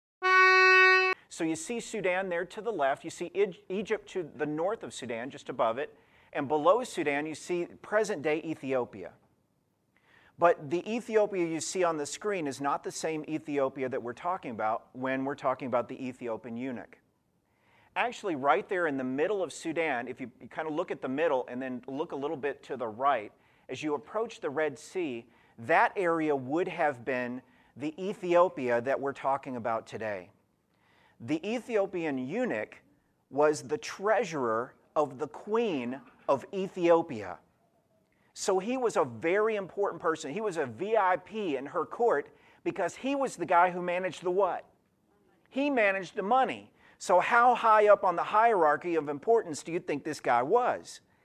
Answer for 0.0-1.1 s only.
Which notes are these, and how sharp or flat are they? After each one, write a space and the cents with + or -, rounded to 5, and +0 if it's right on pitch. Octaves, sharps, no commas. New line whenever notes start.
F#4 +20